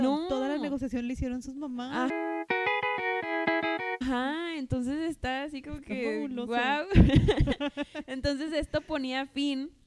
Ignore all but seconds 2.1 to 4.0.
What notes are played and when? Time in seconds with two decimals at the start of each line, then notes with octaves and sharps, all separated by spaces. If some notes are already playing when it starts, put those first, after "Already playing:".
Already playing: E4 G#4
2.50 F#4 A#4
2.66 G#4 B4
2.83 G#4 B4
2.98 F#4 A#4
3.22 E4 G#4
3.47 E4 G#4
3.63 E4 G#4
3.79 F#4 A#4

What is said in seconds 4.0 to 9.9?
Ajá, entonces está así como Está que fabuloso. guau. entonces esto ponía fin